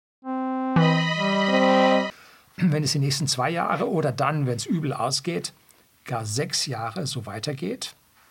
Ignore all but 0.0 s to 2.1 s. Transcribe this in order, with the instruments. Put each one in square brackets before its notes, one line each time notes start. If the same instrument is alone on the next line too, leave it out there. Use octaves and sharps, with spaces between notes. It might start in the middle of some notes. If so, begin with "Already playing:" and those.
[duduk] C4
[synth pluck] E3 [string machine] D#5 B5
[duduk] G3
[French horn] C4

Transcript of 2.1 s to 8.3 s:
Wenn es die nächsten zwei Jahre oder dann, wenn es übel ausgeht, gar sechs Jahre so weitergeht,